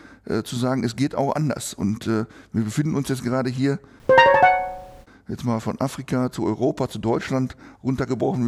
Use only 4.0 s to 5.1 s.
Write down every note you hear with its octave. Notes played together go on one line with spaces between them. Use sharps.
C5
A#5
C#5
A5
F#5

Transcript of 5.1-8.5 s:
jetzt mal von Afrika zu Europa, zu Deutschland runtergebrochen.